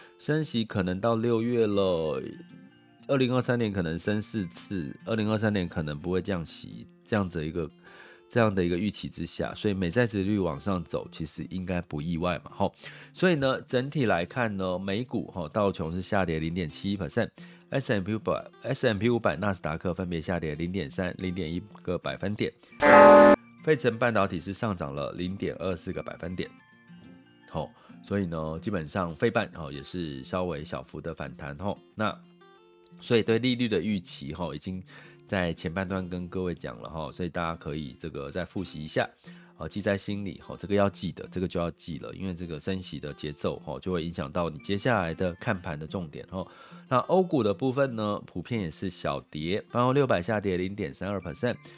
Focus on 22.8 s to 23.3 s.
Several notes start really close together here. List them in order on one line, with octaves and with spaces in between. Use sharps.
D3 G#2 B2 G#3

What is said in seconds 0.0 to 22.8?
升息可能到六月了，二零二三年可能升四次，二零二三年可能不会降息这样子一个。这样的一个预期之下，所以美债殖率往上走，其实应该不意外嘛。好，所以呢，整体来看呢，美股哈道琼是下跌零点七一 percent，S&P 五百 S M P 五百纳斯达克分别下跌零点三、零点一个百分点，